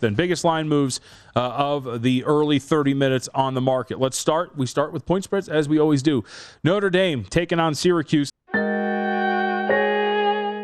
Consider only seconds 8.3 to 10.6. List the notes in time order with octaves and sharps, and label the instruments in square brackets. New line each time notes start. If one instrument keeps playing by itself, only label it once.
[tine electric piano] G#3 A#4 D#5 [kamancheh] F#4 G5 [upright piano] A6
[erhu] G#4 [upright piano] C#5 A#6